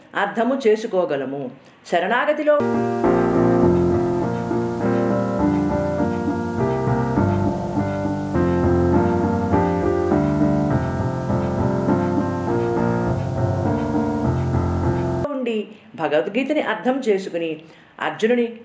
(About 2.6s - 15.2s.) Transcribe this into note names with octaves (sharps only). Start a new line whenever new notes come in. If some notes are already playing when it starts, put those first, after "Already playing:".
Already playing: A#2 A#3 G4
A#2 A#3 G4
A#1 A#2 F3 C4 G4
A#1 A#2 F3 C4 G4
F1 F2 F3
F1 F2 F3
A#2 F3 A#3
A#2 F3 A#3
A#2 G3 C4
A#2 G3 C4
F2 D3 G3 D4
F2 D3 G3 D4
G2 F3 A#3
G2 F3 A#3
C2 C3 A#3 G4
C2 C3 A#3 G4
G1 G2 F3
G1 G2 F3
G2 D3 G3 D4
G2 D3 G3 D4
F1 F2 F3 C4
F1 F2 F3 C4
G2 F3 A#3
G2 F3 A#3
F2 F3 D4 G4
F2 F3 D4 G4
D2 D3 G3
D2 D3 G3
F1 F2 C3
F1 F2 C3
F1 F2 C3 G3
F1 F2 C3 G3
G2 F3 C4
G2 F3 C4
A#1 A#2 F3 A#3
A#1 A#2 F3 A#3
G1 F2 C3
G1 F2 C3
D2 D3 A#3
D2 D3 A#3
F1 F2 C3
F1 F2 C3
C2 C3 F3